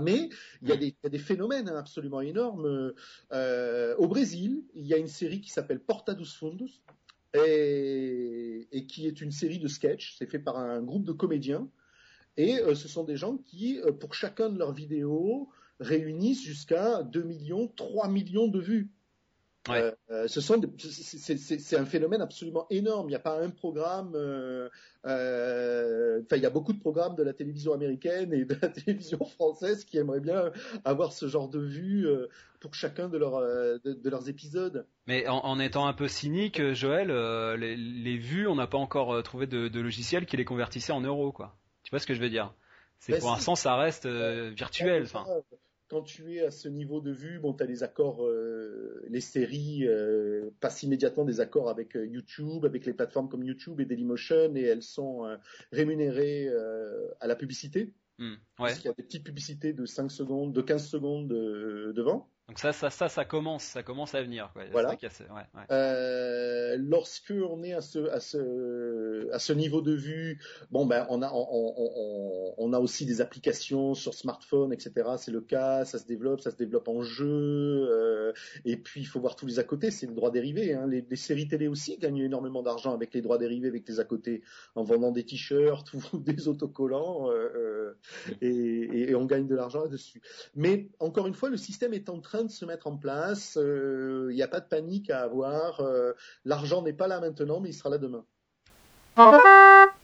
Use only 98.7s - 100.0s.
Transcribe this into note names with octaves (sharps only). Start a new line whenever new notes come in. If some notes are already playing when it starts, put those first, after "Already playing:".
A#3
A3
D4
B4
G4